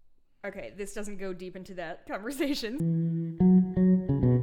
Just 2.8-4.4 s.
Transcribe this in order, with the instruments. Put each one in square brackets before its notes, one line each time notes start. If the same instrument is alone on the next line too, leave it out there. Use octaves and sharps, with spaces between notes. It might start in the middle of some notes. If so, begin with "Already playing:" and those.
Already playing: [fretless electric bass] E3
F#3
F#3
C#3
B2